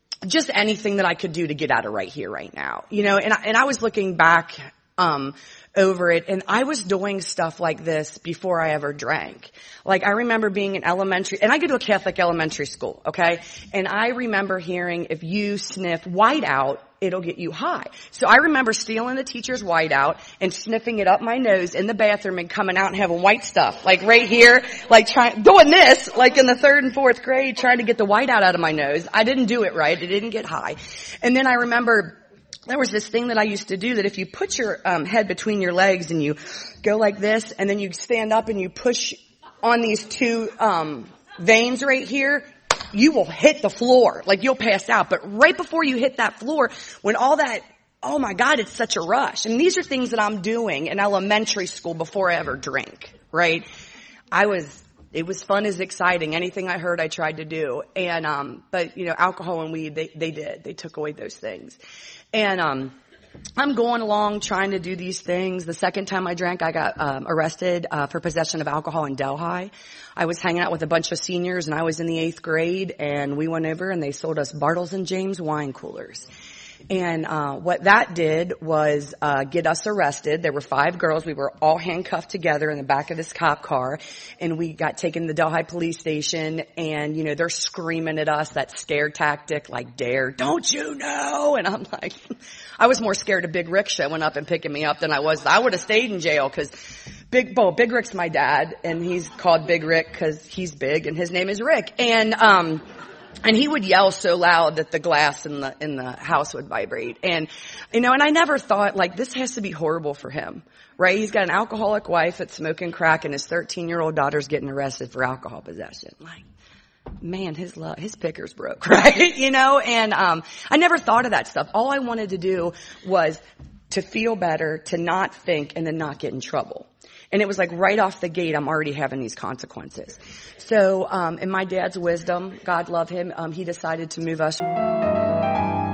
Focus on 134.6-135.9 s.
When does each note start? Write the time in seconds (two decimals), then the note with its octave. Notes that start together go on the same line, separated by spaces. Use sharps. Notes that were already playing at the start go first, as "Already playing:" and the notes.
Already playing: E3 F#3 F5
134.76 A3 E5
135.02 G2 D#5
135.15 E5
135.29 E3
135.42 G5
135.55 G2 G#5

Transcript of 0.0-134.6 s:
just anything that I could do to get out of right here, right now. You know, and I, and I was looking back, um, over it and I was doing stuff like this before I ever drank. Like I remember being in elementary, and I go to a Catholic elementary school, okay? And I remember hearing if you sniff white out, it'll get you high. So I remember stealing the teacher's white out and sniffing it up my nose in the bathroom and coming out and having white stuff, like right here, like trying, doing this, like in the third and fourth grade, trying to get the white out out of my nose. I didn't do it right. It didn't get high. And then I remember there was this thing that I used to do that if you put your um, head between your legs and you go like this and then you stand up and you push on these two um, veins right here, you will hit the floor. Like you'll pass out. But right before you hit that floor, when all that, oh my God, it's such a rush. And these are things that I'm doing in elementary school before I ever drink, right? I was, it was fun as exciting. Anything I heard, I tried to do. And, um, but you know, alcohol and weed, they, they did. They took away those things. And, um, I'm going along trying to do these things. The second time I drank, I got um, arrested uh, for possession of alcohol in Delhi. I was hanging out with a bunch of seniors, and I was in the eighth grade, and we went over and they sold us Bartles and Jaymes wine coolers. And uh, what that did was uh, get us arrested. There were five girls. We were all handcuffed together in the back of this cop car, and we got taken to the Delhi police station. And you know they're screaming at us that scare tactic, like "Dare, don't you know?" And I'm like, I was more scared of Big Rick showing up and picking me up than I was. I would have stayed in jail because Big Bo, Big Rick's my dad, and he's called Big Rick because he's big, and his name is Rick. And um, and he would yell so loud that the glass in the in the house would vibrate. And you know and i never thought like this has to be horrible for him right? He's got an alcoholic wife that's smoking crack and his 13 year old daughter's getting arrested for alcohol possession. Like man his love his pickers broke right? You know? And um i never thought of that stuff. All i wanted to do was to feel better to not think and then not get in trouble and it was like right off the gate, I'm already having these consequences. So, um, in my dad's wisdom, God love him, um, he decided to move us